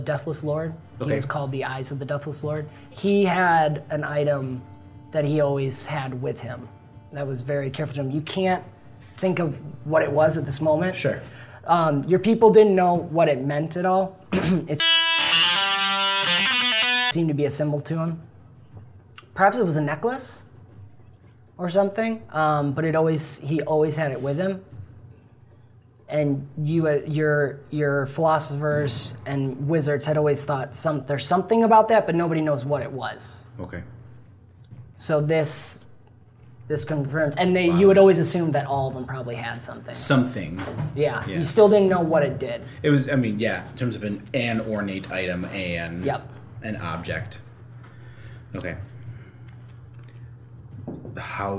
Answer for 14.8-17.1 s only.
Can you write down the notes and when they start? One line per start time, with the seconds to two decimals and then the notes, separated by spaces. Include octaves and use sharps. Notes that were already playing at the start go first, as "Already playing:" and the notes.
Already playing: E4
15.19 D3
15.32 E3
15.43 F3
15.56 G3
16.27 F3
16.38 G3
16.46 C4
16.51 B3
16.62 B3
16.72 A3
16.82 B3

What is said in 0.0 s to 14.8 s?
Deathless Lord. He Okay. was called the Eyes of the Deathless Lord. He had an item that he always had with him that was very careful to him. You can't think of what it was at this moment. Sure. Um, your people didn't know what it meant at all. it